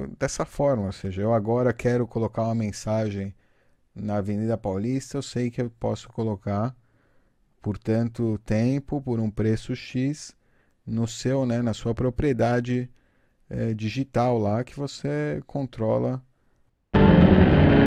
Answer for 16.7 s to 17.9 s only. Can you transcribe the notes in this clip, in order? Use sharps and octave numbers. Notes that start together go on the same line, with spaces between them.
E1 G2 D3 D4
D1 D2 F3
F2 G#2 F#3
E1
F#1 D2 C#3
A2 C#3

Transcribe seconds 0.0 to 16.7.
dessa forma, ou seja, eu agora quero colocar uma mensagem na Avenida Paulista, eu sei que eu posso colocar por tanto tempo, por um preço X, no seu, né, na sua propriedade é, digital lá que você controla